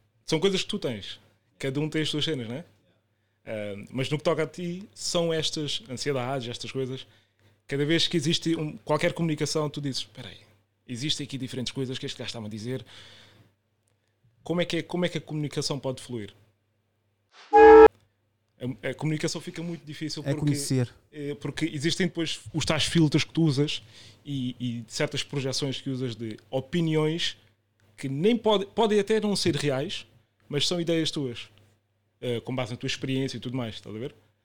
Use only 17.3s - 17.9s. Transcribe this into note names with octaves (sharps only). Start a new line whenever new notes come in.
D#4 F#4 A4 G#5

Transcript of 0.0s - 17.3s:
são coisas que tu tens. Cada um tem as suas cenas, não é? Ah, mas no que toca a ti, são estas ansiedades, estas coisas. Cada vez que existe um- qualquer comunicação, tu dizes: Espera aí, existem aqui diferentes coisas que este gajo está-me a dizer. Como é, que é, como é que a comunicação pode fluir?